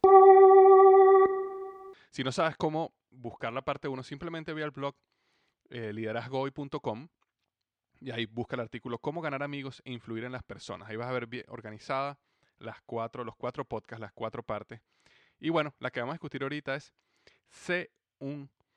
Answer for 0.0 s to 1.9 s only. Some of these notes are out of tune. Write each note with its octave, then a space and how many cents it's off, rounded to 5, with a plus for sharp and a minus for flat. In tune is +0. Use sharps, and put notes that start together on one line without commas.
G4 -30